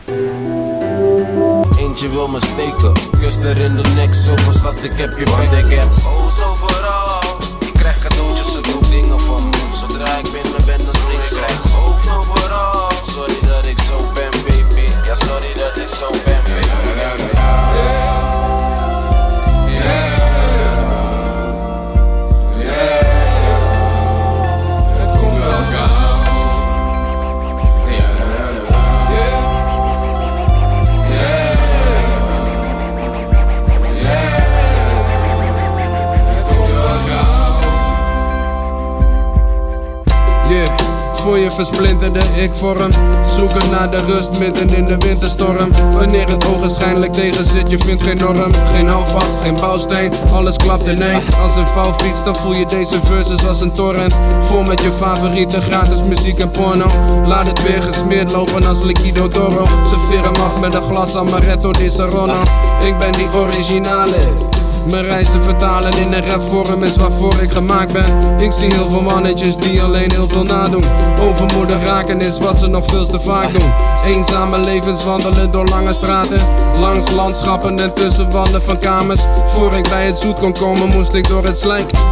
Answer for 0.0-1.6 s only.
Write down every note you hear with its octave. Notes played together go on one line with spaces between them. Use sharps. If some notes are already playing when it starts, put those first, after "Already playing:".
B2 B3 G4
E4
G2 G3 F#4
G4
G2 G3
E4